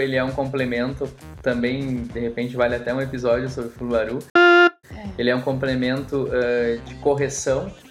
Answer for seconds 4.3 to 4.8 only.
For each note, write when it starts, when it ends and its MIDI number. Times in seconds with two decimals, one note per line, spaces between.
4.35 4.67 65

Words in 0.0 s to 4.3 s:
ele é um complemento, também, de repente, vale até um episódio sobre o Flubaru.